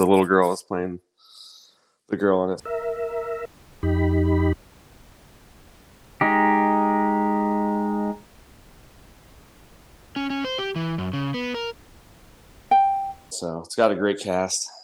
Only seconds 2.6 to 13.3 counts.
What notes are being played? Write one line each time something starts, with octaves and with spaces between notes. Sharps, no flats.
A#4 E5
F2 D#4 G4 B5
G#3 D#4 G4
C#4
C#4
C5
G4
E3
F#2
C#3
B3
A#4
G5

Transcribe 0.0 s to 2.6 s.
The little girl is playing the girl in it.